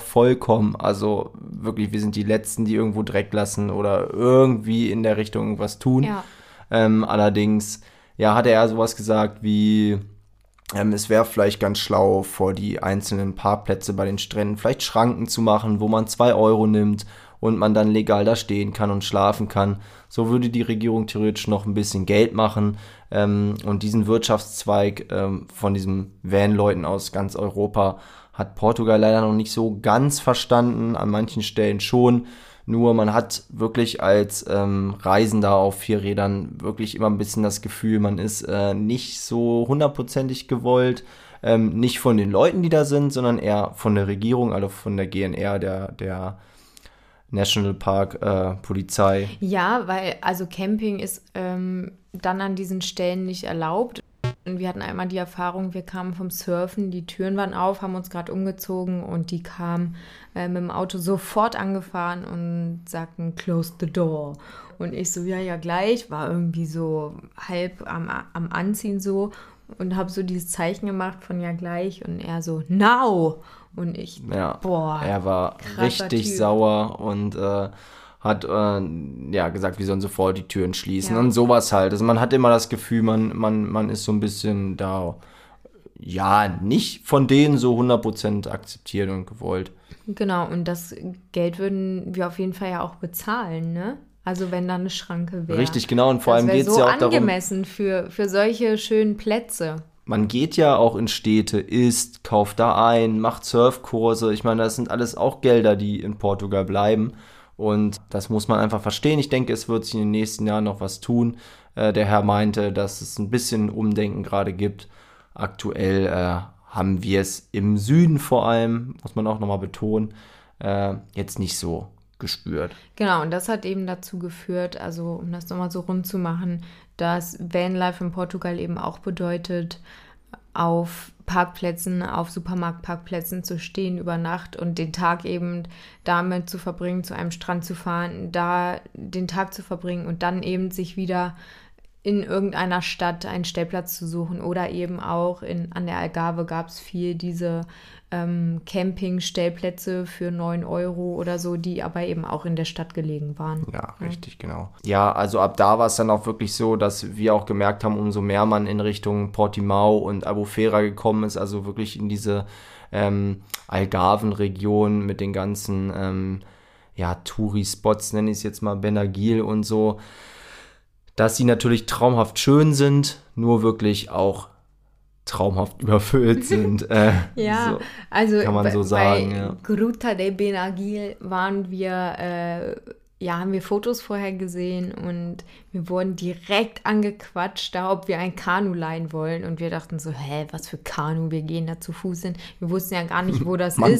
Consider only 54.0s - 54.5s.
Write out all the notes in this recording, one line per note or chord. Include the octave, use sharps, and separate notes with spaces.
B2